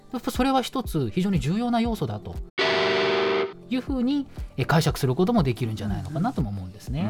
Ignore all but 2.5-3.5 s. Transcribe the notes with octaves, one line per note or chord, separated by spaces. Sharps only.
F#4 G4 A#4 D#5 E5